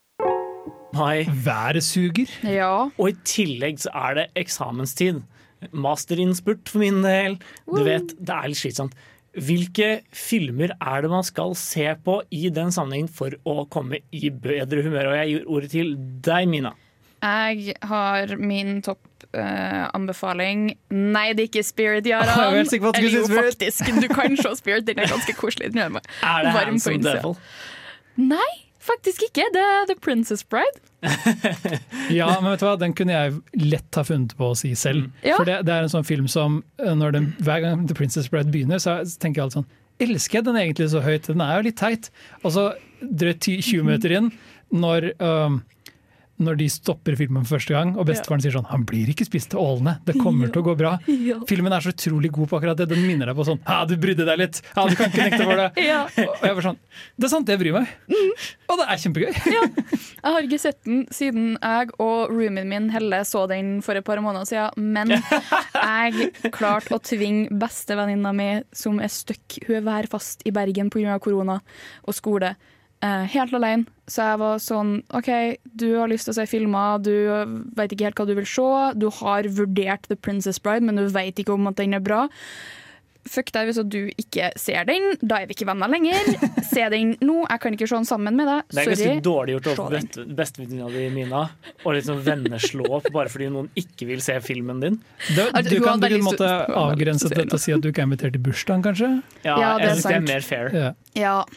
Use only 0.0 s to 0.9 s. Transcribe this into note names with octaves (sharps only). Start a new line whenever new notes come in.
F#4 A4 C5 G#5 A#5